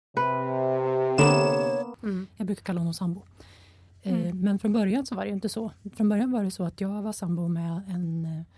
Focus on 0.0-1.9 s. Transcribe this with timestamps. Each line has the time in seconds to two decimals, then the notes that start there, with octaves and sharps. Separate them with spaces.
0.17 C3 B4
1.18 D3 A#3 B3 C#5 E7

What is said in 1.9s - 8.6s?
Mm. Jag brukar kalla honom sambo. Eh, Mm. Men från början så var det ju inte så. Från början var det så att jag var sambo med en eh,